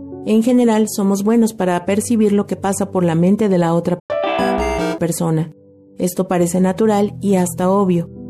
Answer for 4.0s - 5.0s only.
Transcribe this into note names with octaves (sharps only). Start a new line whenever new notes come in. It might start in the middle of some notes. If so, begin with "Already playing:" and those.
D5 E5
E4 G4
G3 B3 B5 G#6
B1 G#4 A#5 C7
F3 D#4 A#4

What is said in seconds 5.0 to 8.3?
persona. Esto parece natural y hasta obvio,